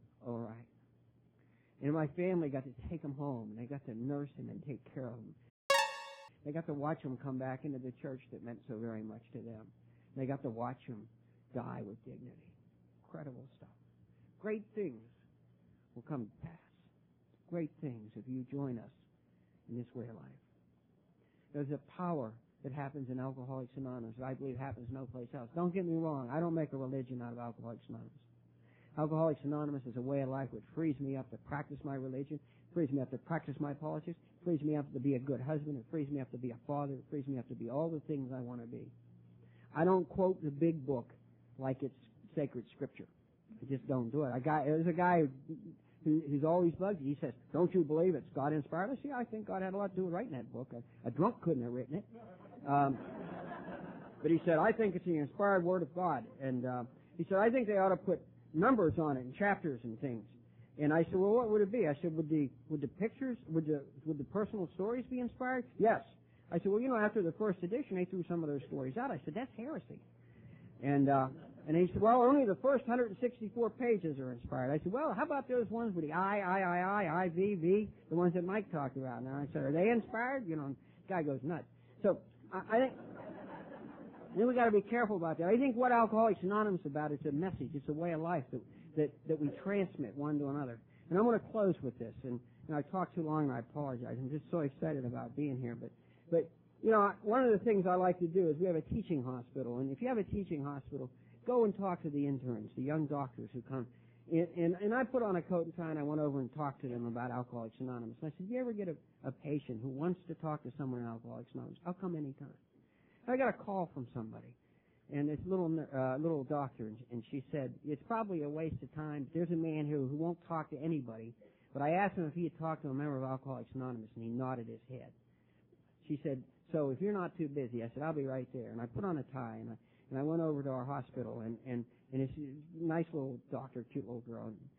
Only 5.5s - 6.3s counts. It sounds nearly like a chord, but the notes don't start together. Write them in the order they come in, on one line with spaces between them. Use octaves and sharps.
C#5 A#5 A5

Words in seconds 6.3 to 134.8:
They got to watch him come back into the church that meant so very much to them. They got to watch him die with dignity. Incredible stuff. Great things will come to pass. Great things if you join us in this way of life. There's a power that happens in Alcoholics Anonymous that I believe happens no place else. Don't get me wrong. I don't make a religion out of Alcoholics Anonymous. Alcoholics Anonymous is a way of life which frees me up to practice my religion, frees me up to practice my politics, frees me up to be a good husband, it frees me up to be a father, it frees me up to be all the things I want to be. I don't quote the big book like it's sacred scripture. I just don't do it. I got there's a guy who, who's always bugged. He says, "Don't you believe it's God inspired?" I say, "I think God had a lot to do with writing that book. A, a drunk couldn't have written it." Um, but he said, "I think it's the inspired word of God." And uh, he said, "I think they ought to put numbers on it and chapters and things. And I said, well, what would it be? I said, would the would the pictures, would the would the personal stories be inspired? Yes. I said, well, you know, after the first edition, they threw some of those stories out. I said, that's heresy. And uh, and he said, well, only the first 164 pages are inspired. I said, well, how about those ones with the I, I, I, I, I, V, V, the ones that Mike talked about? And I said, are they inspired? You know, the guy goes nuts. So I, I think then we got to be careful about that. I think what Alcoholics Anonymous about is a message. It's a way of life that that that we transmit one to another. And I want to close with this. And, and I talked too long, and I apologize. I'm just so excited about being here. But but you know, one of the things I like to do is we have a teaching hospital, and if you have a teaching hospital, go and talk to the interns, the young doctors who come, And, and, and I put on a coat and tie and I went over and talked to them about Alcoholics Anonymous. And I said, do you ever get a, a patient who wants to talk to someone in Alcoholics Anonymous? I'll come anytime. I got a call from somebody and this little uh, little doctor, and, she said it's probably a waste of time. There's a man who who won't talk to anybody, but I asked him if he had talked to a member of Alcoholics Anonymous, and he nodded his head. She said, "So if you're not too busy," I said, "I'll be right there." And I put on a tie, and I and I went over to our hospital, and and and this nice little doctor, cute little girl, and